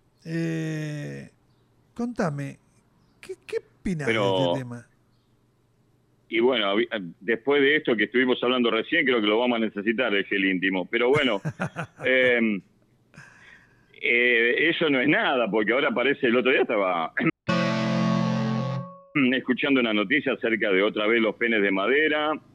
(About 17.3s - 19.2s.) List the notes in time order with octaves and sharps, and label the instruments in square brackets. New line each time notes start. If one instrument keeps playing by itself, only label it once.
[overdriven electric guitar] A2 A3 [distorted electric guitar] C3 D5 [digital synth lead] F3 [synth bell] C#5 C#6